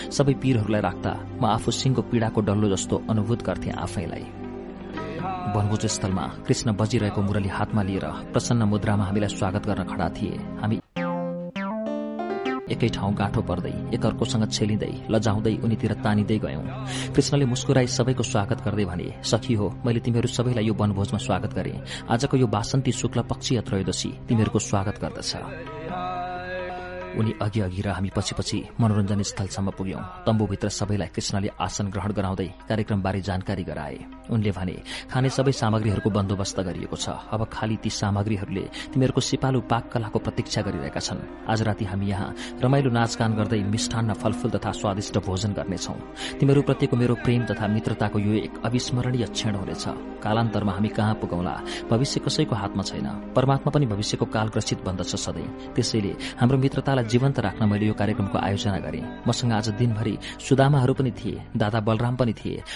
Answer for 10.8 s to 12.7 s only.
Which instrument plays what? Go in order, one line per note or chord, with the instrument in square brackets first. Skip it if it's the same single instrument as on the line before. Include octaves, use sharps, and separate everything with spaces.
[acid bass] F3 [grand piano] C4
[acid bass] G3
A3
[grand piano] D4
F4
G4
[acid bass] C4 [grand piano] G4